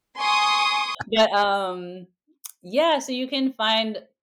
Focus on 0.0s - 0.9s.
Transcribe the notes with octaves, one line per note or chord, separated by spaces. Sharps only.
G#5 C6 C#6 D#6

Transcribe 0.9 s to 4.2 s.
But um yeah so you can find